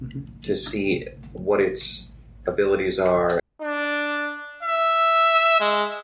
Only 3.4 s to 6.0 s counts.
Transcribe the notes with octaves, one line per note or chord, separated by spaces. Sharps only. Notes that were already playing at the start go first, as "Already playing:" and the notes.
D4
E5
G#3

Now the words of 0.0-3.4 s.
mm-hmm. to see what its abilities are,